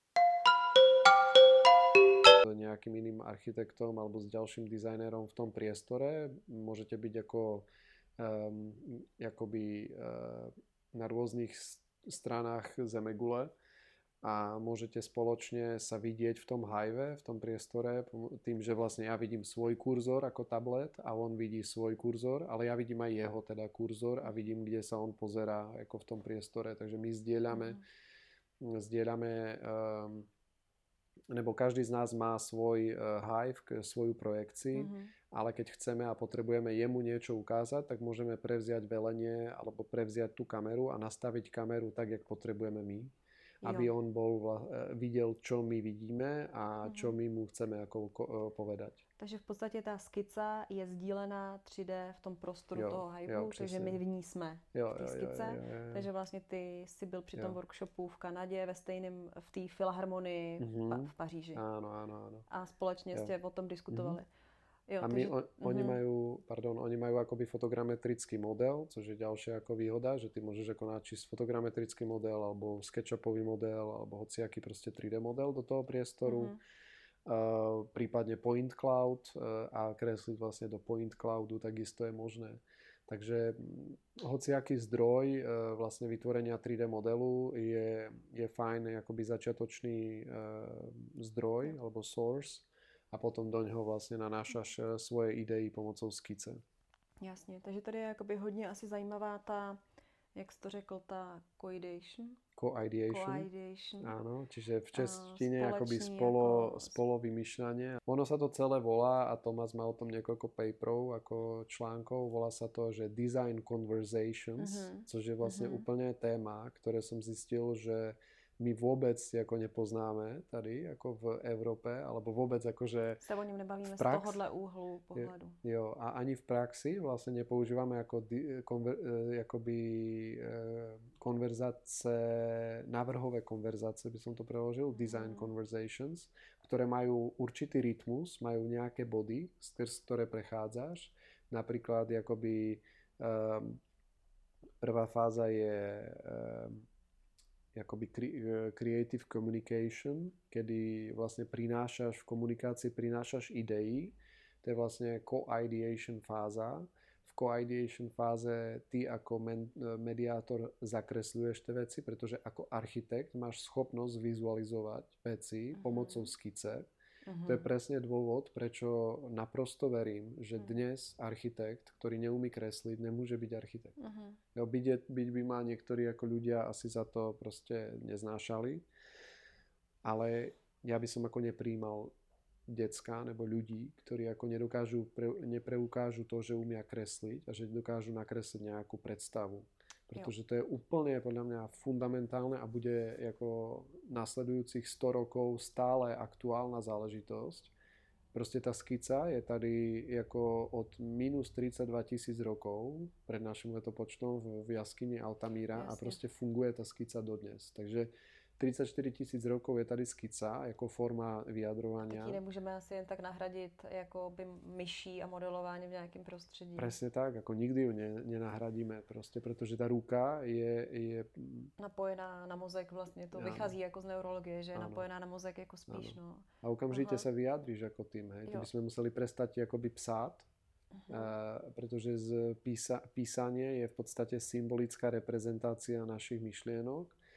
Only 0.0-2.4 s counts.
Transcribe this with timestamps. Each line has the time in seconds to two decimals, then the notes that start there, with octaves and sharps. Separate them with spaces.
0.16 F5
0.46 B5 F6
0.76 C5
1.05 G5 D6 F6
1.35 C5
1.65 F5 B5
1.95 G4
2.24 B4 D5 A5 E6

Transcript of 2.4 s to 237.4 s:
nejakým iným architektom alebo s ďalším dizajnérom v tom priestore môžete byť ako um, akoby uh, na rôznych stranách zemegule a môžete spoločne sa vidieť v tom hive, v tom priestore, tým, že vlastne ja vidím svoj kurzor ako tablet a on vidí svoj kurzor, ale ja vidím aj jeho teda kurzor a vidím, kde sa on pozerá ako v tom priestore. Takže my zdieľame, zdieľame um, nebo každý z nás má svoj uh, hive, svoju projekciu, Mhm. ale keď chceme a potrebujeme jemu niečo ukázať, tak môžeme prevziať velenie alebo prevziať tú kameru a nastaviť kameru tak, jak potrebujeme my. Aby jo. on bol, e, videl, čo my vidíme a mm-hmm. čo my mu chceme jako povedať. Takže v podstatě ta skica je sdílená 3D v tom prostoru jo, toho hybu, takže my v ní jsme jo, v té skice. Jo, jo, jo, jo. Takže vlastně ty jsi byl při jo. tom workshopu v Kanadě, ve stejném, v té filharmonii mm-hmm. v Paříži. Áno, áno, áno. A společně jo. jste o tom diskutovali. Mm-hmm. Jo, a my, takže, on, uh-huh. oni, majú, pardon, oni majú akoby fotogrametrický model, což je ďalšia ako výhoda, že ty môžeš ako načísť fotogrametrický model alebo SketchUpový model alebo hociaký proste 3D model do toho priestoru. Uh-huh. Uh, prípadne point cloud uh, a kresliť vlastne do point cloudu takisto je možné. Takže hociaký zdroj uh, vlastne vytvorenia 3D modelu je, je fajn akoby začiatočný uh, zdroj alebo source a potom do něho vlastně nanášaš eh, svoje idei pomocou skice. Jasně, takže tady je jakoby hodně asi zajímavá ta, jak jsi to řekl, ta coidation. Co-ideation. Co-ideation. Áno, čiže v češtine akoby spolo, ako... spolo vymýšľanie. Ono sa to celé volá, a Tomas má o tom niekoľko paperov ako článkov, volá sa to, že Design Conversations, uh-huh. což je vlastne uh-huh. úplne téma, ktoré som zistil, že my vôbec ako nepoznáme tady ako v Európe, alebo vôbec akože... Sa o ňom nebavíme prax, z tohohle úhlu pohľadu. Jo, a ani v praxi vlastne nepoužívame ako konver, e, akoby e, konverzace, návrhové konverzace, by som to preložil, design mm. conversations, ktoré majú určitý rytmus, majú nejaké body, skrz ktoré prechádzaš. Napríklad akoby um, prvá fáza je um, akoby e, creative communication, kedy vlastne prinášaš v komunikácii, prinášaš idei, to je vlastne co-ideation fáza. V co-ideation fáze ty ako men, e, mediátor zakresľuješ tie veci, pretože ako architekt máš schopnosť vizualizovať veci mhm. pomocou skice Uh-huh. To je presne dôvod, prečo naprosto verím, že uh-huh. dnes architekt, ktorý neumí kresliť, nemôže byť architekt. Uh-huh. Jo, byť, byť by ma niektorí ako ľudia asi za to proste neznášali, ale ja by som ako nepríjmal decka nebo ľudí, ktorí ako nedokážu, pre, nepreukážu to, že umia kresliť a že dokážu nakresliť nejakú predstavu. Pretože to je úplne podľa mňa fundamentálne a bude ako nasledujúcich 100 rokov stále aktuálna záležitosť. Proste tá skica je tady ako od minus 32 tisíc rokov pred našim letopočtom v, v jaskyni Altamíra Jasne. a proste funguje tá skica dodnes. Takže 34 tisíc rokov je tady skica jako forma vyjadrovania. A nemůžeme asi jen tak nahradit jako by myší a modelování v nějakém prostředí. Presne tak, ako nikdy ju ne, nenahradíme prostě, protože ta ruka je... je... Napojená na mozek vlastně, to ano. vychází jako z neurologie, že je ano. napojená na mozek jako spíš, ano. no. A okamžite Aha. sa vyjadríš ako tým, hej. To by sme museli prestať akoby psát, Uh-huh. Uh, pretože z písa, písanie je v podstate symbolická reprezentácia našich myšlienok